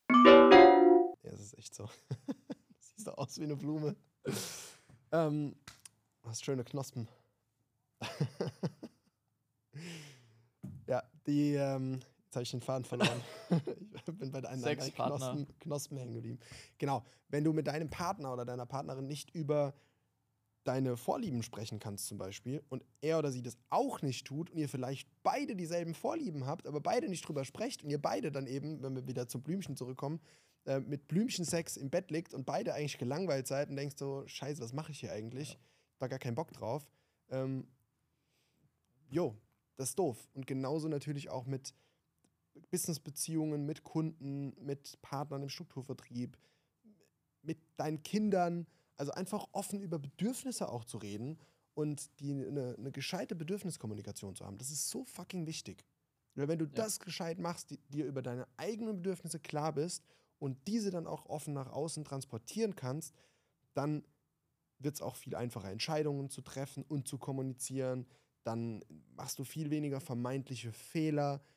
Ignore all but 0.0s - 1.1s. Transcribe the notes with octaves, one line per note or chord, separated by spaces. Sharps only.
B3 D6
E4 G4 B4 C#5 D5 E6
D4 F4 F#4 C5 F5 F#5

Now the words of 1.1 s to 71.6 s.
Ja, das ist echt so. Aus wie eine Blume. ähm, hast schöne Knospen. ja, die, ähm, jetzt habe ich den Faden verloren. ich bin bei deinen deinen. Knospen, Knospen hängen geblieben. Genau, wenn du mit deinem Partner oder deiner Partnerin nicht über deine Vorlieben sprechen kannst zum Beispiel und er oder sie das auch nicht tut und ihr vielleicht beide dieselben Vorlieben habt, aber beide nicht drüber sprecht und ihr beide dann eben, wenn wir wieder zum Blümchen zurückkommen, äh, mit Blümchensex im Bett liegt und beide eigentlich gelangweilt seid und denkst so, scheiße, was mache ich hier eigentlich? War gar kein Bock drauf. Ähm, jo, das ist doof. Und genauso natürlich auch mit Businessbeziehungen, mit Kunden, mit Partnern im Strukturvertrieb, mit deinen Kindern. Also einfach offen über Bedürfnisse auch zu reden und die eine, eine gescheite Bedürfniskommunikation zu haben. Das ist so fucking wichtig. Weil wenn du das gescheit machst, die, dir über deine eigenen Bedürfnisse klar bist und diese dann auch offen nach außen transportieren kannst, dann wird es auch viel einfacher, Entscheidungen zu treffen und zu kommunizieren. Dann machst du viel weniger vermeintliche Fehler